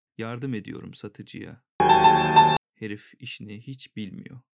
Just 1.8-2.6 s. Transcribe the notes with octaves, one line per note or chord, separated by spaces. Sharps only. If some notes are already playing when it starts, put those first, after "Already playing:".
Already playing: E1 D#2 D#3 F#3 G5 G#5
A5
A5
A5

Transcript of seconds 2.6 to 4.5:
Herif işini hiç bilmiyor.